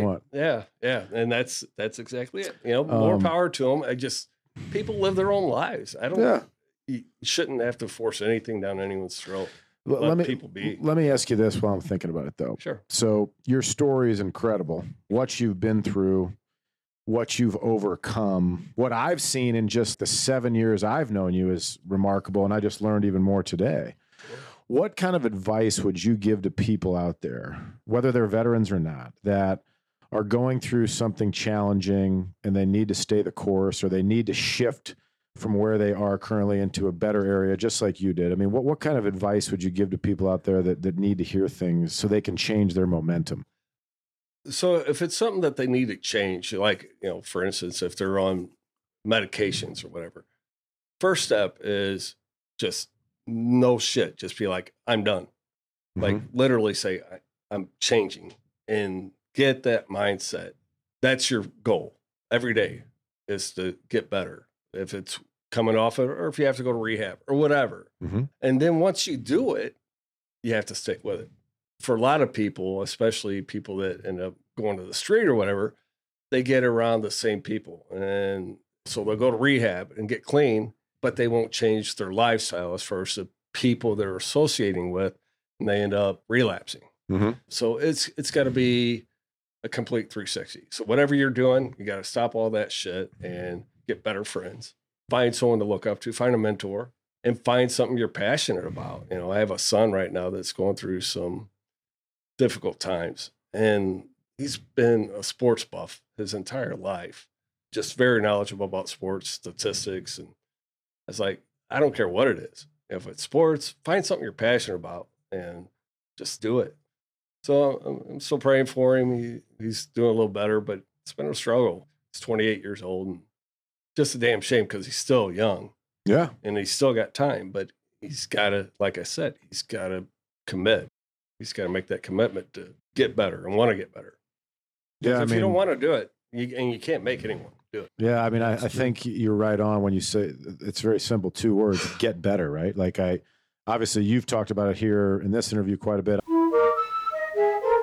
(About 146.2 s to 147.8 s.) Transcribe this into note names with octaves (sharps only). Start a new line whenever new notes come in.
E4 B5
A#4 D#5 D6
E6
D#5
G#4 E5
A4 A#4 C5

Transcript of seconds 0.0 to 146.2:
you want. Yeah, yeah, and that's that's exactly it. You know, more Um, power to them. I just people live their own lives. I don't. Yeah. You shouldn't have to force anything down anyone's throat. Let let me people be. let me ask you this while I'm thinking about it, though. Sure. So your story is incredible. What you've been through, what you've overcome, what I've seen in just the seven years I've known you is remarkable, and I just learned even more today. What kind of advice would you give to people out there, whether they're veterans or not, that are going through something challenging and they need to stay the course or they need to shift from where they are currently into a better area, just like you did? I mean, what, what kind of advice would you give to people out there that, that need to hear things so they can change their momentum? So if it's something that they need to change, like you know, for instance, if they're on medications or whatever, first step is just no shit. Just be like, I'm done. Mm-hmm. Like literally say, I, I'm changing and get that mindset. That's your goal every day is to get better. If it's coming off it or if you have to go to rehab or whatever. Mhm. And then once you do it, you have to stick with it. For a lot of people, especially people that end up going to the street or whatever, they get around the same people. And so they'll go to rehab and get clean, but they won't change their lifestyle as far as the people they're associating with, and they end up relapsing. Mhm. So it's it's got to be a complete 360. So whatever you're doing, you got to stop all that shit and get better friends. Find someone to look up to, find a mentor, and find something you're passionate about. You know, I have a son right now that's going through some difficult times, and he's been a sports buff his entire life, just very knowledgeable about sports statistics. And I was like, I don't care what it is. If it's sports, find something you're passionate about and just do it. So I'm, I'm still praying for him. He, he's doing a little better, but it's been a struggle. He's 28 years old and just a damn shame because he's still young Yeah. and he's still got time, but he's got to, like I said, he's got to commit. He's got to make that commitment to get better and want to get better. Yeah. I if mean, you don't want to do it, you, and you can't make anyone do it. Yeah, I mean, I, I think you're right on when you say it's very simple. Two words: get better. Right? Like I, obviously, you've talked about it here in this interview quite a bit.